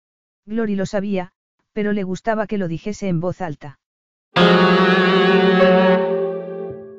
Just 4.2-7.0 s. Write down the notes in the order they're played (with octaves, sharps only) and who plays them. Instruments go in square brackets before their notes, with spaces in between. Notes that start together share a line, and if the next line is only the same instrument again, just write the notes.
[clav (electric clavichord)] F3 G#3 [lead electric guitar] F#3 [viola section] A3 G4
[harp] C#5